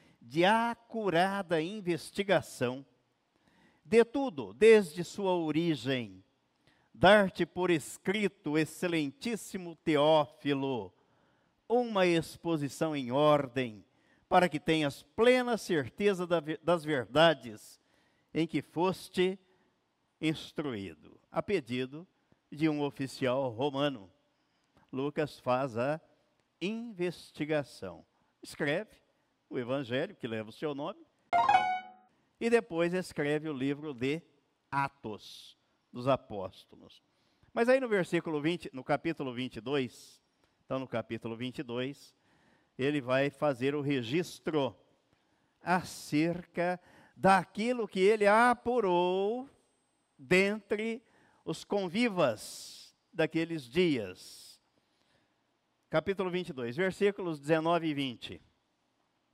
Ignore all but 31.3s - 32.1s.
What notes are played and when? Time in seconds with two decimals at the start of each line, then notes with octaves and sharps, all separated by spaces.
31.33 F5
31.38 A#5
31.43 C6
31.49 G#5
31.54 F#5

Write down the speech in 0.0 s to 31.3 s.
de acurada investigação de tudo, desde sua origem, dar-te por escrito, excelentíssimo Teófilo, uma exposição em ordem, para que tenhas plena certeza das verdades em que foste instruído, a pedido de um oficial romano. Lucas faz a investigação. Escreve o Evangelho, que leva o seu nome,